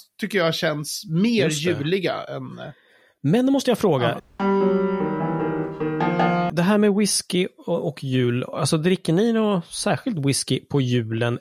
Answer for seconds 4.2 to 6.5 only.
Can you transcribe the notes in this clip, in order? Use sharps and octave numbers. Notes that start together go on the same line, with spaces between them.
G3
F#3
D#3
E3
D#3
D#3
F3
F3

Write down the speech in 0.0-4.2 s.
tycker jag känns mer juliga än... eh, Men då måste jag fråga, Ja.